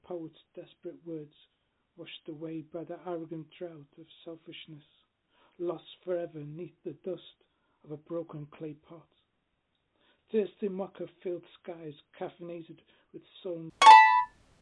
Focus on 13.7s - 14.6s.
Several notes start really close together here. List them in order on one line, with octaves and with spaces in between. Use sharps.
C#6 A5 B5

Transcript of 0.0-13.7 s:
poet's desperate words, washed away by the arrogant drought of selfishness, lost forever neath the dust of a broken clay pot. Thirsty mocha-filled skies caffeinated with sullen